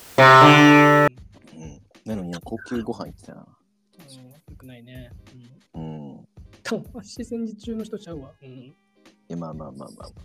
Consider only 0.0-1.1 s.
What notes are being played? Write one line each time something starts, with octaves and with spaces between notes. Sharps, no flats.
C3
D3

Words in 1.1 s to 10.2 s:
うん。なのに、高級ご飯行ってたな。うん、よくないね。うん。うん。マジで戦時中の人ちゃうわ。うん。いや、まあまあまあまあ。